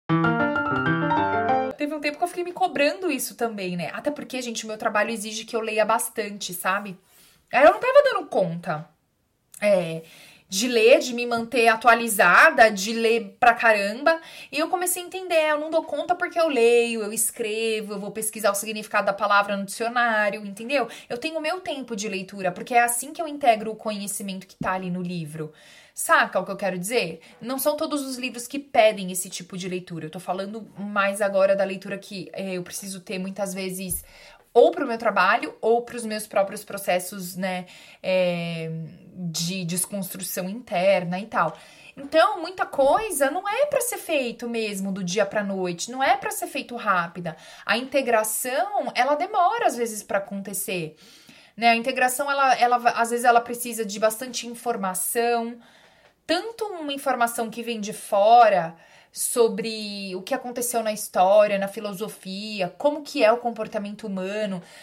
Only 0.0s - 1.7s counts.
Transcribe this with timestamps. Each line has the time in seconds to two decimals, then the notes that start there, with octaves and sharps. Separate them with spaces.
0.09 E3
0.24 A#3 F6
0.40 D4 F6
0.55 D4 F6
0.66 E6
0.71 C3
0.76 F6
0.86 E3 G6
1.02 D4
1.10 A#5
1.17 G2 A5
1.32 A3 F5
1.49 C4 G5